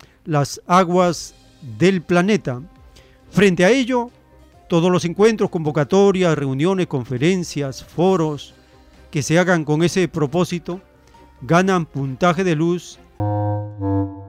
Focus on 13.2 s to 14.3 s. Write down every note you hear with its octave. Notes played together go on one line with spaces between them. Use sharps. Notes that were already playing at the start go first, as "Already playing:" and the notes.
Already playing: G#2
G2